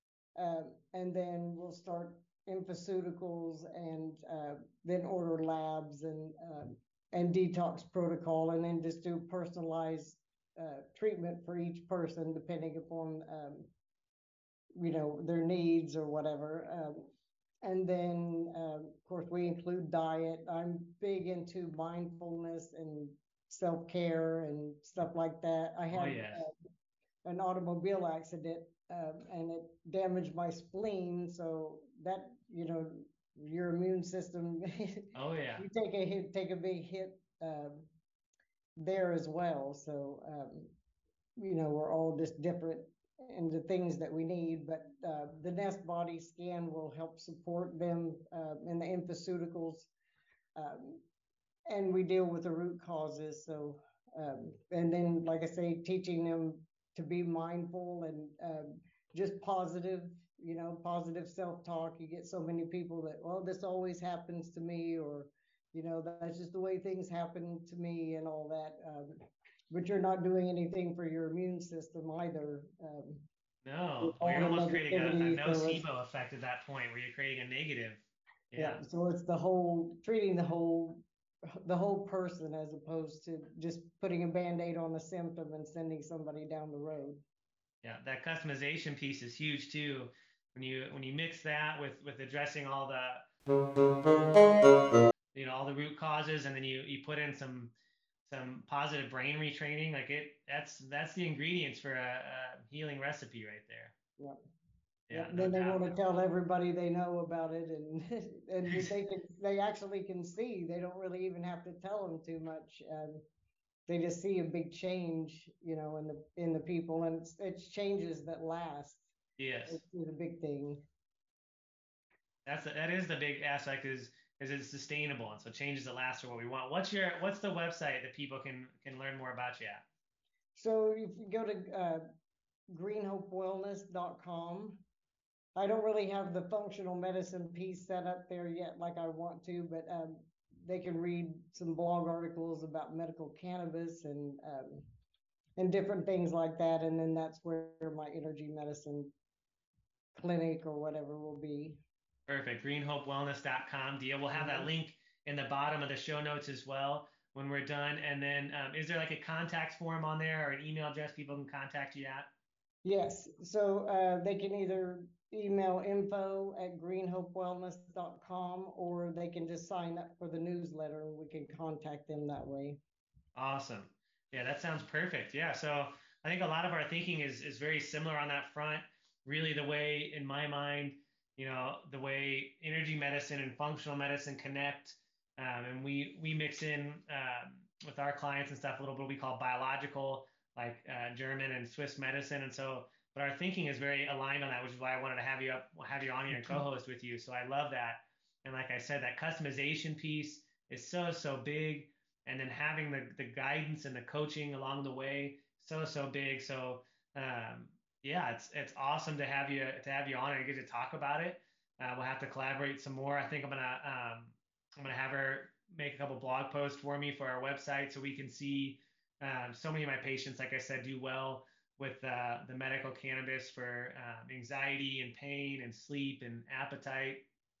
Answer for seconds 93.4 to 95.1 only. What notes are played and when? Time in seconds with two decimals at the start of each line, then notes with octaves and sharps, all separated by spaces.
93.48 C#3
93.77 C#3
94.05 D#3
94.35 G#3
94.63 C#3
94.93 A#2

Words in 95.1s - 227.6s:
you know all the root causes and then you you put in some some positive brain retraining like it that's that's the ingredients for a, a healing recipe right there. Yeah yeah, no then they want to tell everybody they know about it, and and they can they actually can see. They don't really even have to tell them too much. Um, they just see a big change, you know, in the in the people, and it's, it's changes that last. Yes, it's, a big thing. That's a, that is the big aspect is is it sustainable and so changes that last are what we want. What's your what's the website that people can can learn more about you at? So if you go to uh, greenhopewellness.com, I don't really have the functional medicine piece set up there yet like I want to, but um, they can read some blog articles about medical cannabis and um, and different things like that. And then that's where my energy medicine clinic or whatever will be. Perfect. Greenhopewellness.com. Dia, we'll have that mm-hmm. link in the bottom of the show notes as well when we're done. And then um, is there like a contact form on there or an email address people can contact you at? Yes. So uh, they can either email info at greenhopewellness.com or they can just sign up for the newsletter and we can contact them that way. Awesome. Yeah, that sounds perfect. Yeah. So I think a lot of our thinking is is very similar on that front. Really, the way in my mind, you know, the way energy medicine and functional medicine connect, um, and we we mix in um, with our clients and stuff a little bit we call biological, like uh, German and Swiss medicine, and so. But our thinking is very aligned on that, which is why I wanted to have you up, have you on here and co-host with you. So I love that. And like I said, that customization piece is so so big and then having the, the guidance and the coaching along the way so so big so um, yeah it's it's awesome to have you to have you on and get to talk about it uh, we'll have to collaborate some more i think i'm gonna um, i'm gonna have her make a couple blog posts for me for our website so we can see um, so many of my patients like i said do well with uh, the medical cannabis for um, anxiety and pain and sleep and appetite